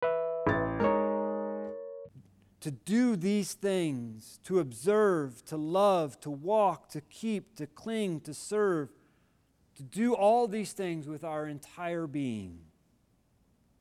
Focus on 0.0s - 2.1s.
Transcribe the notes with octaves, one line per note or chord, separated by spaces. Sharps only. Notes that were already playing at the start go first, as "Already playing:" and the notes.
B4 E5
A1 A6
G#3 D#4 A#4 C#5